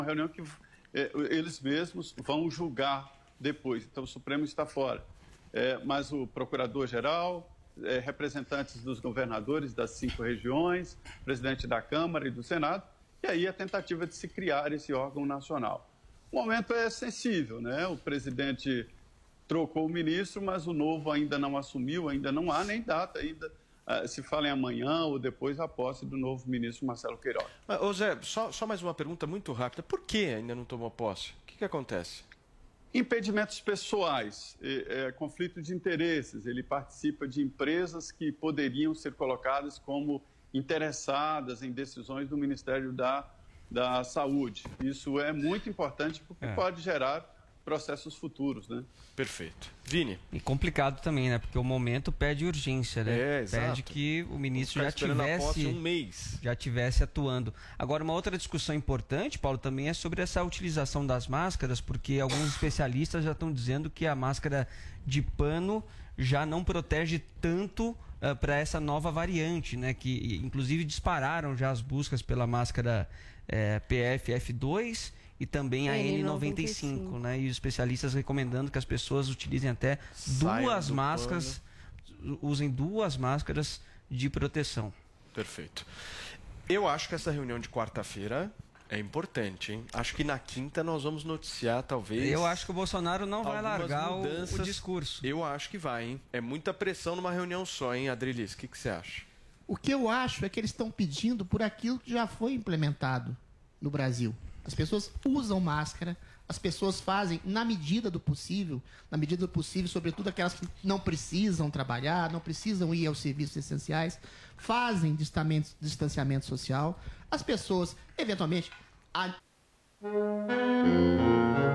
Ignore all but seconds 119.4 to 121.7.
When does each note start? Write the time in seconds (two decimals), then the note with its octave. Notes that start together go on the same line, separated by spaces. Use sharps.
120.03 G#3
120.49 B3
120.83 F2
121.18 A#2
121.54 C#3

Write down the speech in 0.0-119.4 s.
reunião que eh, eles mesmos vão julgar depois. Então o Supremo está fora. Eh, mas o procurador-geral, eh, representantes dos governadores das cinco regiões, presidente da Câmara e do Senado, e aí a tentativa de se criar esse órgão nacional. O momento é sensível, né? O presidente trocou o ministro, mas o novo ainda não assumiu, ainda não há nem data ainda. Uh, se fala em amanhã ou depois a posse do novo ministro Marcelo Queiroga. Mas, ô Zé, só, só mais uma pergunta muito rápida. Por que ainda não tomou posse? O que, que acontece? Impedimentos pessoais, é, é, conflito de interesses. Ele participa de empresas que poderiam ser colocadas como interessadas em decisões do Ministério da, da Saúde. Isso é muito importante porque É. pode gerar processos futuros, né? Perfeito. Vini. E complicado também, né? Porque o momento pede urgência, né? É, pede exato. que o ministro já tivesse um mês. já tivesse atuando. Agora, uma outra discussão importante, Paulo, também é sobre essa utilização das máscaras, porque alguns especialistas já estão dizendo que a máscara de pano já não protege tanto para essa nova variante, né? Que inclusive dispararam já as buscas pela máscara eh, PFF2 e também a N95, N95, né? E os especialistas recomendando que as pessoas utilizem até Saiam duas máscaras, usem duas máscaras de proteção. Perfeito. Eu acho que essa reunião de quarta-feira é importante, hein? Acho que na quinta nós vamos noticiar, talvez. Eu acho que o Bolsonaro não vai largar o- mudanças. o discurso. Eu acho que vai, hein? É muita pressão numa reunião só, hein, Adrilis? O que, que você acha? O que eu acho é que eles estão pedindo por aquilo que já foi implementado no Brasil. As pessoas usam máscara, as pessoas fazem na medida do possível, na medida do possível, sobretudo aquelas que não precisam trabalhar, não precisam ir aos serviços essenciais, fazem distanciamento, social. As pessoas, eventualmente, a